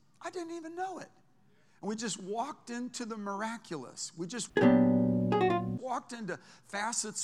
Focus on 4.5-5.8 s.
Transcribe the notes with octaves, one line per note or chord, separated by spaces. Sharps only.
G#4
A#2 F#3 B3 D4 G4
G#4
F#4
F4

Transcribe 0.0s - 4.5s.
I didn't even know it. And we just walked into the miraculous. We just